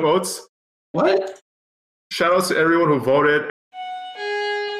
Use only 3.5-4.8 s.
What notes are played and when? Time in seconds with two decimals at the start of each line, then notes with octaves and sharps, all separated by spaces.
3.74 F#5
4.17 G#4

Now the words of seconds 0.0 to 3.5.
votes. What? Shout outs to everyone who voted.